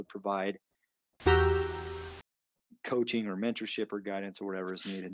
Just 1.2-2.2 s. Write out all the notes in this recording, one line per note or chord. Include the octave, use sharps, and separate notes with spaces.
E2 F#4 G4 A#5 E6 G6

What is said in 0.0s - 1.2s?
provide